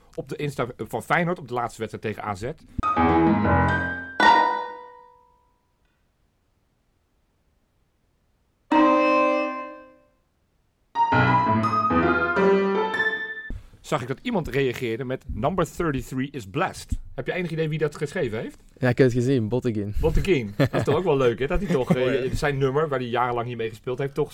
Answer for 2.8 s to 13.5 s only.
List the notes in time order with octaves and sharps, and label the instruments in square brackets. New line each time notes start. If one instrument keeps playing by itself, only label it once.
[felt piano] D#6
E2
E3
G#2
F1
G6
[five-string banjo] B4 A#5
[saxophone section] C4 C5 D5 [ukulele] D#4
[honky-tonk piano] A#5
B1
B5
A2
D#6
E2
F4
G3
A4
A6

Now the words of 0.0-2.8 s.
op de Insta van Feyenoord, op de laatste wedstrijd tegen AZ,